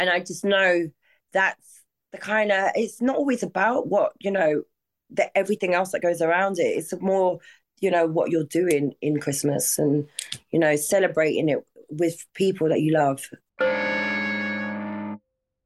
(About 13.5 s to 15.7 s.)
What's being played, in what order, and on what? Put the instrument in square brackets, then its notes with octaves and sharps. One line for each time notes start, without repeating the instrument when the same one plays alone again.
[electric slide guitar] G#2 D4 [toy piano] C5 [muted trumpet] C#5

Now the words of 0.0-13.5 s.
and I just know that's the kind of. It's not always about what you know, the everything else that goes around it. It's more, you know, what you're doing in Christmas and you know, celebrating it with people that you love.